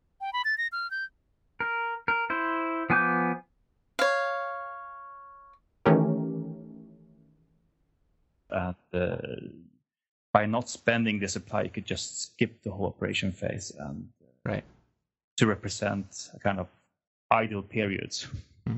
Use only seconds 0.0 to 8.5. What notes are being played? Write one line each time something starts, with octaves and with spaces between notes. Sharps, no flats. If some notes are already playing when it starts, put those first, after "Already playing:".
G5
B5
A6
A#6
F6
G6
A#4
A#4
E4 C5
F3 B3 G#5 D6 G6
C#5 F5
D#3 E3 A3 C#4 G4 A#4